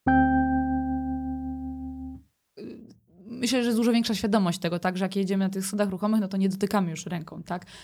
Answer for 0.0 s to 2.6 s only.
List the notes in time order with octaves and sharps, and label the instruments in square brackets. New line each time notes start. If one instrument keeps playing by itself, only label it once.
[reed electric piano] D2 C4 G5 G6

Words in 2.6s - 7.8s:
e, Myślę, że jest dużo większa świadomość tego, tak, że jak jedziemy na tych schodach ruchomych, no to nie dotykamy już ręką, tak.